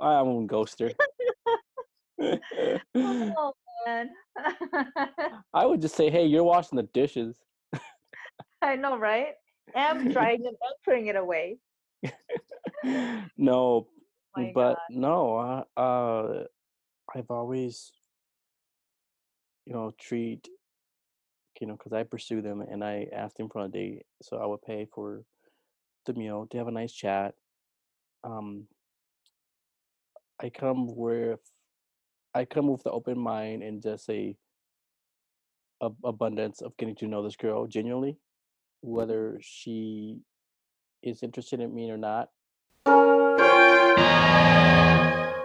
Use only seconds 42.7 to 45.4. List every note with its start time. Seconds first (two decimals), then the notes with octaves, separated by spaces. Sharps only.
42.86 C#4 A#4
43.38 F4 C5 C#5 G5
43.98 E2 D#5 G#5 A#5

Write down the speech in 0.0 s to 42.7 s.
I won't ghost her. Oh man. I would just say, "Hey, you're washing the dishes." I know, right? I'm trying and I'm putting it away. no, My but God. no, uh, uh, I've always, you know, treat, you know, because I pursue them and I asked them for a date, so I would pay for the meal to have a nice chat. Um, I come with, I come with the open mind and just a, a abundance of getting to know this girl genuinely, whether she is interested in me or not.